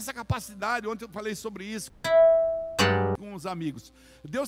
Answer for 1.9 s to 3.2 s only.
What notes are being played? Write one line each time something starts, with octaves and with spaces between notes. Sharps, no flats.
E4
G2 F#3 G#3 G4 D5 F#5